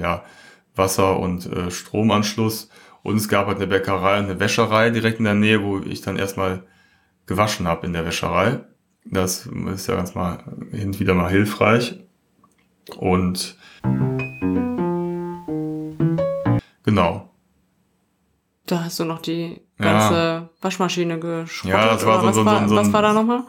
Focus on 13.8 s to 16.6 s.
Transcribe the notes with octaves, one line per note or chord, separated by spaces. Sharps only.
C2
C3
D#7
F#2
B3
F3
D#3
E3
C#5
A#1